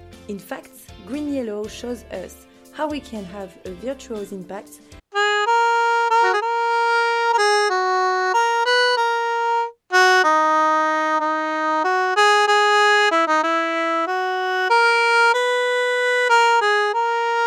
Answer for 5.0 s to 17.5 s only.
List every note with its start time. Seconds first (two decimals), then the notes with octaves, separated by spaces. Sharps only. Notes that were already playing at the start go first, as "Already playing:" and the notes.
5.15 G#4
5.47 A#4
6.10 A#4
6.23 F#4
6.33 G#4
6.42 A#4
7.33 A#4
7.38 G#4
7.70 F#4
8.34 A#4
8.65 B4
8.97 A#4
9.93 F#4
10.24 D#4
11.20 D#4
11.84 F#4
12.16 G#4
12.47 G#4
13.11 E4
13.27 D#4
13.43 E4
14.07 F#4
14.70 A#4
15.34 B4
16.29 A#4
16.61 G#4
16.94 A#4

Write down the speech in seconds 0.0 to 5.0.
In fact, Green Yellow shows us how we can have a virtuous impact